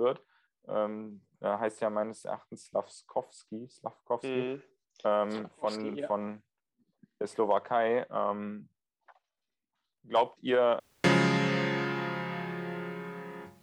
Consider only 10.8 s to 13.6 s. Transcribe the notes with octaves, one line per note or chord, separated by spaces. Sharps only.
C#3 F3 F#3 G#3